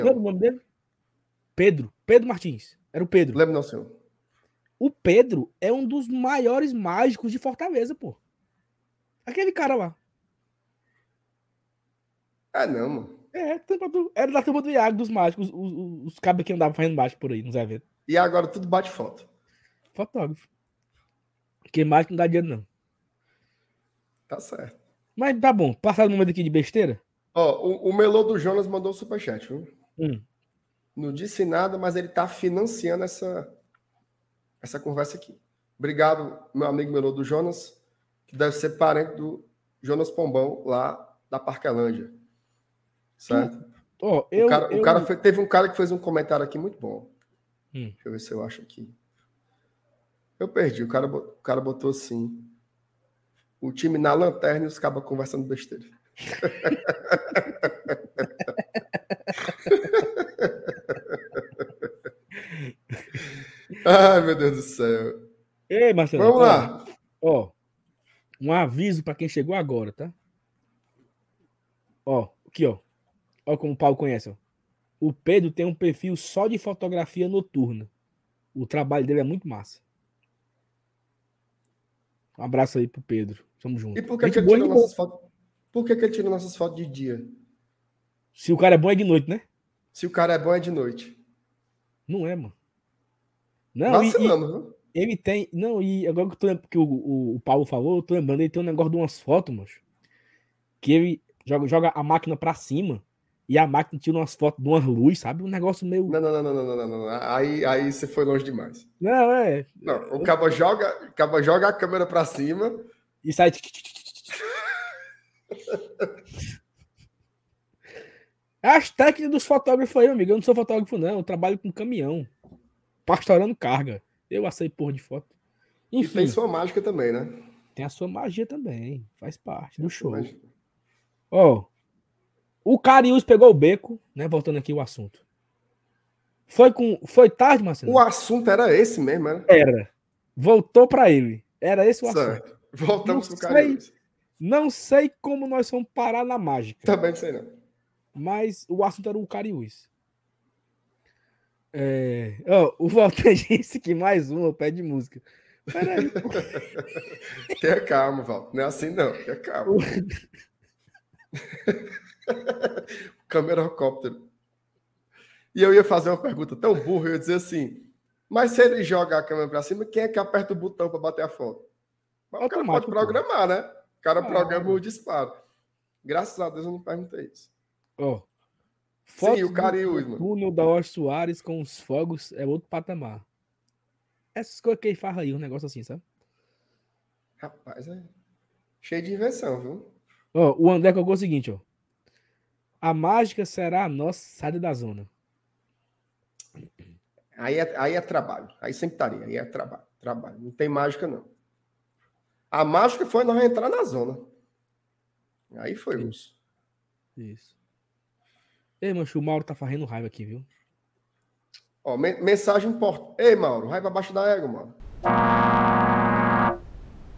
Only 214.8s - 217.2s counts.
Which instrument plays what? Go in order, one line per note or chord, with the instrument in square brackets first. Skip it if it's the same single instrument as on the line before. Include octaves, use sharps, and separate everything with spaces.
[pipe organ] A#2 F#3 G#3 A#3 B3